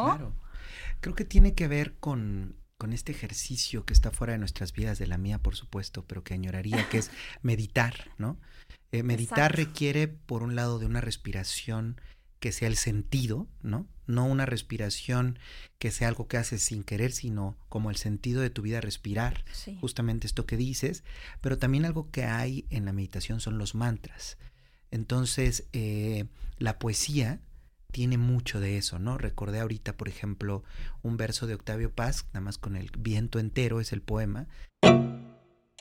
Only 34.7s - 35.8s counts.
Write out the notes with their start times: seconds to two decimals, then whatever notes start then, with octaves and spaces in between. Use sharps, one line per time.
34.83 C2 A#2 F#4 E5 D6